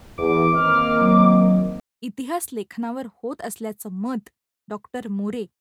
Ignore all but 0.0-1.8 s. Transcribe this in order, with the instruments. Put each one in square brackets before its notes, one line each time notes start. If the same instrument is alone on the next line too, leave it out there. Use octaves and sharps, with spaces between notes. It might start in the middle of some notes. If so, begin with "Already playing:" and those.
[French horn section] E2 [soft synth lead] E3 [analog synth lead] D6
[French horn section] D#3 C4 D#5 [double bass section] A#3 [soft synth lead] F6
[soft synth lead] F#3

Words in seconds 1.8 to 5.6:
इतिहास लेखनावर होत असल्याचं मत डॉक्टर मोरे